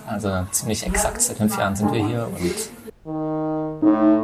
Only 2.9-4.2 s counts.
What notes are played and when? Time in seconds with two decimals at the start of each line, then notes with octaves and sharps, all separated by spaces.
3.07 D#3
3.82 A2 D#4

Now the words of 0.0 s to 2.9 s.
Also ziemlich exakt seit fünf Jahren sind wir hier und